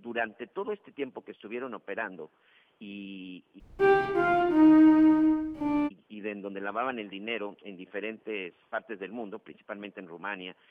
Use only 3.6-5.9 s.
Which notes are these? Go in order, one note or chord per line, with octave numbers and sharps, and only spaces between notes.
G4
F4
D#4
D4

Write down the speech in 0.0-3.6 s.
Durante todo este tiempo que estuvieron operando, y,